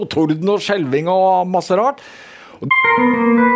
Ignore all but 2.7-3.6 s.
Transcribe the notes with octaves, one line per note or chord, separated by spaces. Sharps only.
C6
A#4
B3
A#3
B4